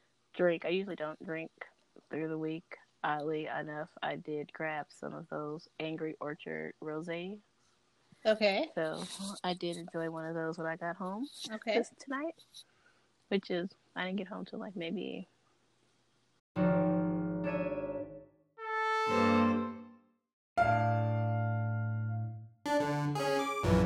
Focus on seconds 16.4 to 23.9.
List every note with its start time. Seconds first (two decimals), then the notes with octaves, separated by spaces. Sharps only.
16.56 G#1 F3 D#4 F#4 G4
17.44 D4 C#5 E5 D#7
18.60 A4
19.07 G2 A#3 C5
20.58 A2 D4 F5
22.66 D4
22.80 D3
23.15 C#4 G#4
23.39 D6
23.63 A#1 F#2 E3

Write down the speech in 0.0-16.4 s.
drink. I usually don't drink through the week. Oddly enough, I did grab some of those Angry Orchard rosé Okay. So I did enjoy one of those when I got home. Okay. Tonight, which is I didn't get home till like maybe